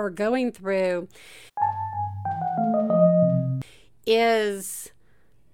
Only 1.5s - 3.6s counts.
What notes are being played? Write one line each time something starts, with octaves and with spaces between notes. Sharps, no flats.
G#5
G2 A5
G2 G#5
E3 G5
F#5
A3 F5
D#5
F3 D#5
C3